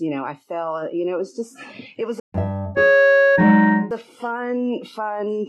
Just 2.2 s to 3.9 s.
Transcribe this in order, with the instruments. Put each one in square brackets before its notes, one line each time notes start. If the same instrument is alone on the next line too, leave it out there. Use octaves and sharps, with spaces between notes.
[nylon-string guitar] G2 E5
[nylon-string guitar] G#4 [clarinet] C#5
[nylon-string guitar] F#3 G#3 D5 [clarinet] D#4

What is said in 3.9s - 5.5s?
a fun, fun